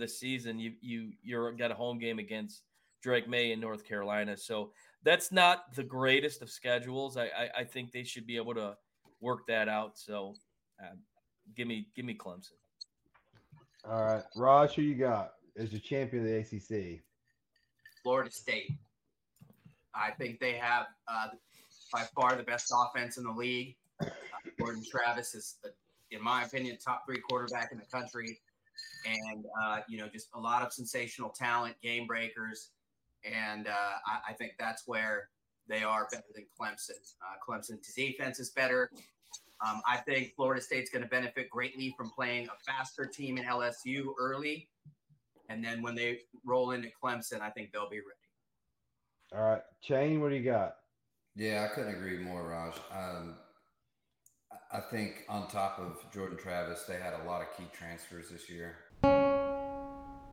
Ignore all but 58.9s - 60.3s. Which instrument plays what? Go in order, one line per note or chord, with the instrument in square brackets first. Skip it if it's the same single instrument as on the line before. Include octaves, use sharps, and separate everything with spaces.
[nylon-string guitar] C#4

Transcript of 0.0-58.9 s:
the season, you you you're got a home game against Drake Maye in North Carolina. So that's not the greatest of schedules. I I, I think they should be able to work that out. So uh, give me give me Clemson. All right, Raj, who you got as the champion of the ACC? Florida State. I think they have uh, by far the best offense in the league. Uh, Jordan Travis is, in my opinion, top three quarterback in the country, and uh, you know just a lot of sensational talent, game breakers, and uh, I, I, think that's where they are better than Clemson. Uh, Clemson's defense is better. Um, I think Florida State's going to benefit greatly from playing a faster team in LSU early, and then when they roll into Clemson, I think they'll be ready. All right, Chain, what do you got? Yeah, I couldn't agree more, Raj. Um, I think on top of Jordan Travis, they had a lot of key transfers this year